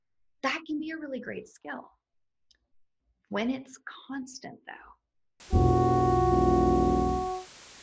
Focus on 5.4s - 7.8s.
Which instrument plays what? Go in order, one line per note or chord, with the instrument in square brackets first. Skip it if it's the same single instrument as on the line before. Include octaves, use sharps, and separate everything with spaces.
[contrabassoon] F1 [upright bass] B1 F2 [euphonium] F4 [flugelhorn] F#4
[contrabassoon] E1